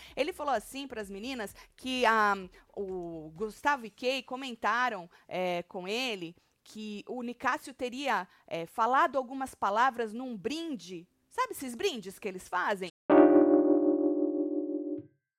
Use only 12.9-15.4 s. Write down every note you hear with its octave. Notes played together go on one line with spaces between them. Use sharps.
D4 D#4 F4 G4 C#5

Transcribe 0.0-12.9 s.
Ele falou assim para as meninas que ah, o Gustavo e Kay comentaram é, com ele que o Nicásio teria é, falado algumas palavras num brinde. Sabe esses brindes que eles fazem?